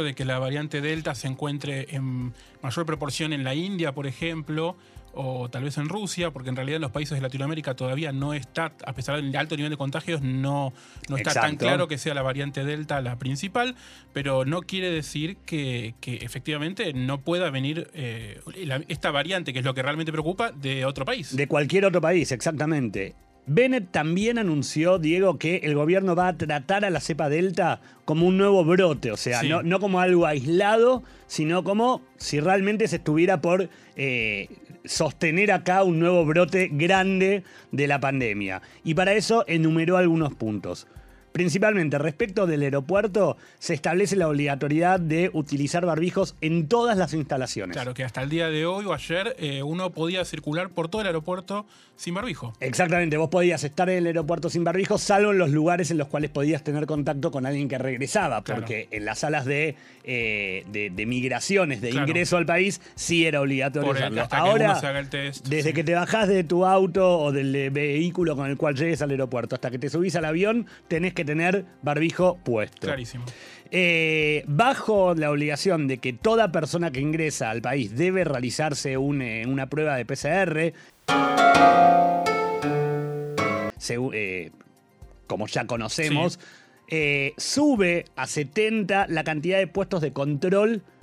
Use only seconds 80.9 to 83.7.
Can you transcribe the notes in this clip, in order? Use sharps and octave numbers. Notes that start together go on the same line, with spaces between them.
B3 C#4 G#4 D5
F4 F#4 C#5 E5 F5
F3 A#3 B3 C#4 D#4
A4
D3
G#2 C#5 E5